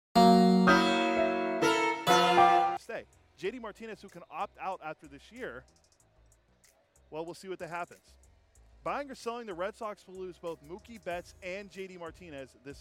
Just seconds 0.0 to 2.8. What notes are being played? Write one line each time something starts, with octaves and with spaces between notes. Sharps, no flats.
F#3 A#3
F#3 E4 D#6 F6 G6
E5
E4 A4 A#4
F3 F4 B4
G5 D6